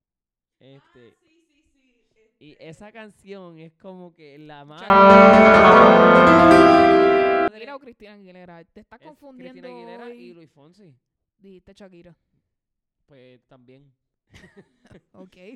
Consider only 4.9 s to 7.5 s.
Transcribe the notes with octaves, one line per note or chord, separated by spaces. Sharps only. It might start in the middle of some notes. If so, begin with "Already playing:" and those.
Already playing: G3 A3
A3
G#3
A3
G3 G#3
F3 A3
F#3
G3 B3
F3
C4
E4
F4
G4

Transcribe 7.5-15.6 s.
Shakira o Cristina Aguilera. Te estás es confundiendo. Cristina Aguilera hoy. y Luis Fonsi. Dijiste Shakira. Pues también. Ok.